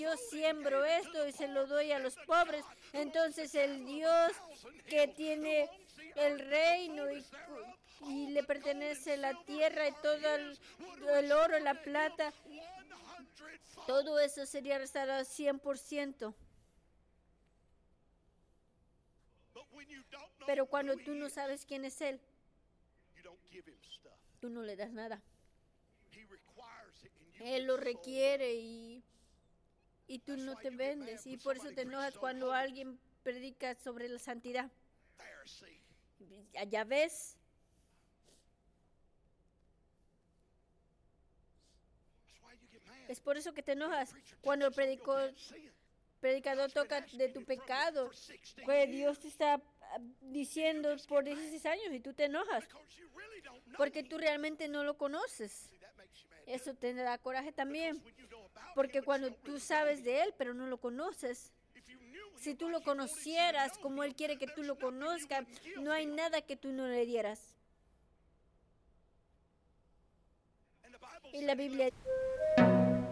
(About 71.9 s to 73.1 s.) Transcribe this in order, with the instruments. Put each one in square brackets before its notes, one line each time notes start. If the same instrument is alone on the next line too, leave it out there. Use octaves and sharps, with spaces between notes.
[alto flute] C5
D#5
[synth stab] A#2 F#3 B3